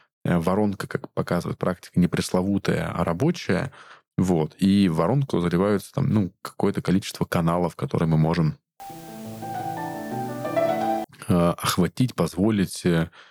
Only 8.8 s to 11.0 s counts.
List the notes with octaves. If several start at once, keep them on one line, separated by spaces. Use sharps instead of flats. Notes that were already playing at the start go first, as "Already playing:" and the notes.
Already playing: G5
E3
A3
A2
E3 G5
F#5
E3 G5
D4 A5
A3
B2 G5
D4
E3 D5
E5
A3 F#5
E4 G5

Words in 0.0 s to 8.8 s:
э, воронка, как показывает практика, не пресловутая, а рабочая– вот. И в воронку заливаются там, ну, какое-то количество каналов, которые мы можем